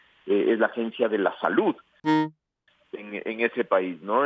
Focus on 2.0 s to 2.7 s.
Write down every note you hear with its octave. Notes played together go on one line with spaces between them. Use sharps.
D#3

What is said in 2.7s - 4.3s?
en, en ese país, ¿no?